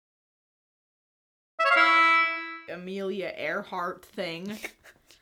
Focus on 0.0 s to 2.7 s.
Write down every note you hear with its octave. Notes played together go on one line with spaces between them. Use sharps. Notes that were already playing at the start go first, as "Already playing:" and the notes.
E5
C#5
F5
E4